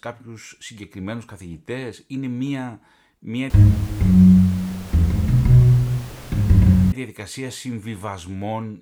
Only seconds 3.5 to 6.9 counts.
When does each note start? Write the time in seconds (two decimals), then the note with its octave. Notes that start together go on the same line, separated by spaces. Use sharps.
3.54 G#2
4.01 F#2
4.93 E2
5.10 G#2
5.28 B2
5.45 B2
6.32 G#2
6.50 F#2
6.62 G#2
6.66 F#2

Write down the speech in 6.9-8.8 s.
διαδικασία συμβιβασμών